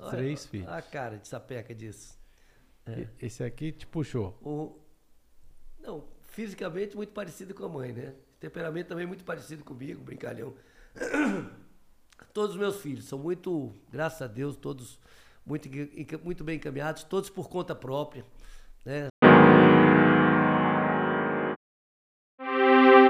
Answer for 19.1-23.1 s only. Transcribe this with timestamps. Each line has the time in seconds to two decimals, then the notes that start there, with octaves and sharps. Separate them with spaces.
19.22 D2 G#2 D#3 F#3 G#3 B3
22.39 C4 G4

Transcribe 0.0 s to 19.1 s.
Olha, três filhos. A cara de sapeca disso. É. Esse aqui te puxou? O... Não, fisicamente muito parecido com a mãe, né? Temperamento também muito parecido comigo, brincalhão. Todos os meus filhos são muito, graças a Deus, todos muito, muito bem encaminhados, todos por conta própria. Né?